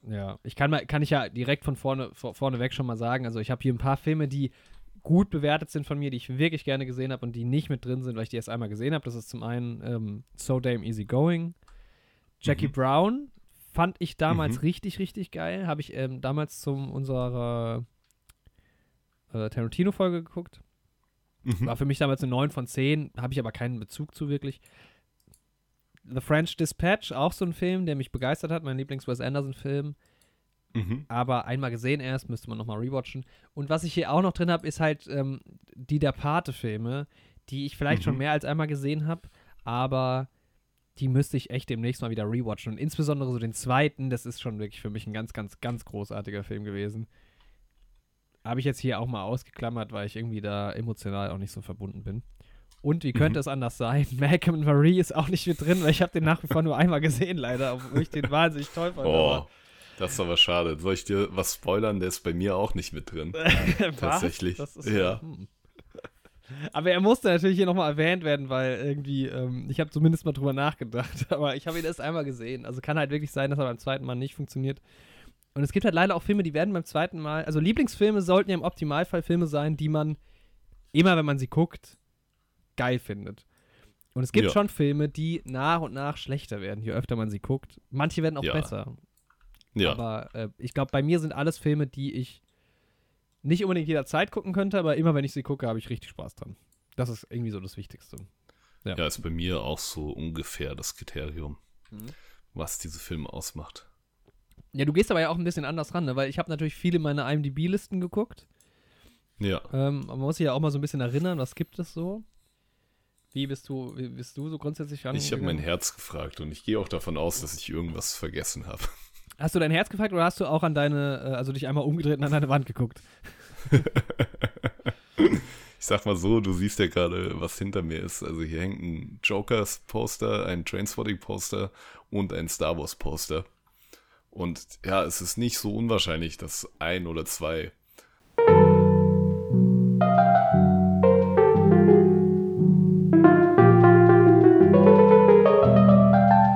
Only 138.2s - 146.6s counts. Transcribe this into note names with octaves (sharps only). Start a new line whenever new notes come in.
A#4
F#2 D#3 F#3 A4 B4
B2 F#3
D#5 F5
F5 G5
E5 F#5
F#2 D3 F#3
A#4 C5
G4 A4
G2 E3 G3
F4 G4
F#4 G#4
G#2 D#3 F#3
E4
D#4 F4
A#2 F3 F4 G4
F4 G4
F4 G4
E4 F#4
E4 F#4
G2 E3 G3 F4 G4
B4 C#5
A4 B4
A4 B4
A4 B4
G#4 A#4
C#5 D#5
E2 B2 G3 E5
D#5
D5 E5
F5 G5
G5 A5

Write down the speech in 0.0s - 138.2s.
Ja, ich kann mal kann ich ja direkt von vorne vor, vorne weg schon mal sagen, also ich habe hier ein paar Filme, die gut bewertet sind von mir, die ich wirklich gerne gesehen habe und die nicht mit drin sind, weil ich die erst einmal gesehen habe. Das ist zum einen ähm, So Damn Easy Going. Jackie mhm. Brown fand ich damals mhm. richtig, richtig geil. Habe ich ähm, damals zu unserer äh, Tarantino-Folge geguckt. Mhm. War für mich damals eine 9 von 10, habe ich aber keinen Bezug zu wirklich. The French Dispatch, auch so ein Film, der mich begeistert hat, mein Lieblings-Wes Anderson-Film. Mhm. Aber einmal gesehen erst, müsste man nochmal rewatchen. Und was ich hier auch noch drin habe, ist halt ähm, die der Pate-Filme, die ich vielleicht mhm. schon mehr als einmal gesehen habe, aber die müsste ich echt demnächst mal wieder rewatchen. Und insbesondere so den zweiten, das ist schon wirklich für mich ein ganz, ganz, ganz großartiger Film gewesen. Habe ich jetzt hier auch mal ausgeklammert, weil ich irgendwie da emotional auch nicht so verbunden bin. Und wie könnte mhm. es anders sein? Malcolm und Marie ist auch nicht mit drin, weil ich habe den nach wie vor nur einmal gesehen, leider, obwohl ich den wahnsinnig toll fand. Oh, das ist aber schade. Soll ich dir was spoilern? Der ist bei mir auch nicht mit drin. Tatsächlich. ja. Hm. Aber er musste natürlich hier nochmal erwähnt werden, weil irgendwie, ähm, ich habe zumindest mal drüber nachgedacht, aber ich habe ihn erst einmal gesehen. Also kann halt wirklich sein, dass er beim zweiten Mal nicht funktioniert. Und es gibt halt leider auch Filme, die werden beim zweiten Mal, also Lieblingsfilme sollten ja im Optimalfall Filme sein, die man immer, wenn man sie guckt, geil findet. Und es gibt ja. schon Filme, die nach und nach schlechter werden, je öfter man sie guckt. Manche werden auch ja. besser. Ja. Aber äh, ich glaube, bei mir sind alles Filme, die ich nicht unbedingt jederzeit gucken könnte, aber immer wenn ich sie gucke, habe ich richtig Spaß dran. Das ist irgendwie so das Wichtigste. Ja, ja ist bei mir auch so ungefähr das Kriterium, mhm. was diese Filme ausmacht. Ja, du gehst aber ja auch ein bisschen anders ran, ne? weil ich habe natürlich viele meiner IMDb-Listen geguckt. Ja. Ähm, man muss sich ja auch mal so ein bisschen erinnern, was gibt es so? Wie bist du, wie bist du so grundsätzlich ran? Ich habe mein Herz gefragt und ich gehe auch davon aus, dass ich irgendwas vergessen habe. Hast du dein Herz gefragt oder hast du auch an deine, äh, also dich einmal umgedreht und an deine Wand geguckt? ich sag mal so, du siehst ja gerade, was hinter mir ist. Also hier hängt ein Jokers-Poster, ein Trainspotting-Poster und ein Star Wars-Poster. Und ja, es ist nicht so unwahrscheinlich, dass ein oder zwei